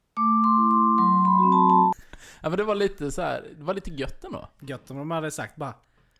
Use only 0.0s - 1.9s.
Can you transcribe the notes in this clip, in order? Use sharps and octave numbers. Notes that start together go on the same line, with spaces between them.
A3 D6
C6
E4
C6
F#3 C6
B5
C4 F#4
A5
A5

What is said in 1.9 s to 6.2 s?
Ja men det var lite så här, det var lite gött ändå. Gött om de hade sagt bara...